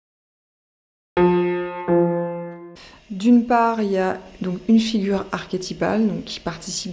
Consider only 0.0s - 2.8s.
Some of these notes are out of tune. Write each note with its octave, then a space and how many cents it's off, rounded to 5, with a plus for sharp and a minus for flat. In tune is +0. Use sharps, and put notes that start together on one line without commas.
F3 +20
F3 -30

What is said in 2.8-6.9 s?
D'une part, il y a donc une figure archétypale qui participe